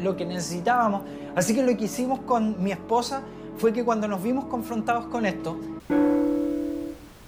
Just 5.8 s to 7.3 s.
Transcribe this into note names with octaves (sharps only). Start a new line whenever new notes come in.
D4 E4 B4 C#5